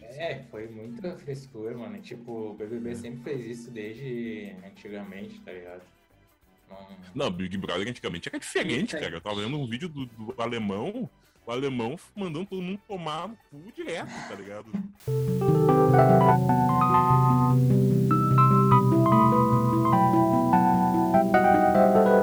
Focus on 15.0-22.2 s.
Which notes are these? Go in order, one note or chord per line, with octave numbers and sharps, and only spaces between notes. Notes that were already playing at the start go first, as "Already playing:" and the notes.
C3 A4
F#3
G4
D#3
A4
C4 G4 B4
C3
F#5
E5 G5
F#3
B5
C3 F#5 A5
B3 F#5 A5
E3 C6
D#6
F#4 A5 C6
C3
B3
C3
G3
E3
D#4 E6
C3
C6 E6
G3
B2 B5 D#6
E4
C6
A3 B5 D#6
B4
B2
E4
C6
F#3 G5 B5
E4
B3
F#3 F#5 A5
F#3
E4
G3 E5 G5
F#4 D#5 F#5
G5
D#4 D#5 F#5
G3 C5 E5
G3 A4
B4